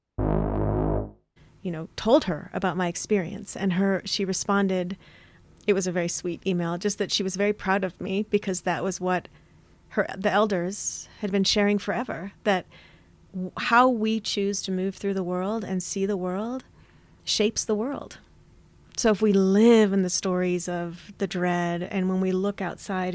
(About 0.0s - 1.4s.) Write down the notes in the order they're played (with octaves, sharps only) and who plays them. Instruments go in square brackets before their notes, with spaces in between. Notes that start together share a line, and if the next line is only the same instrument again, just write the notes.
[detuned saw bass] G#1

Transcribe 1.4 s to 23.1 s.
you know, told her about my experience. And her, she responded, it was a very sweet email, just that she was very proud of me because that was what her, the elders had been sharing forever. That how we choose to move through the world and see the world shapes the world. So if we live in the stories of the dread, and when we look outside,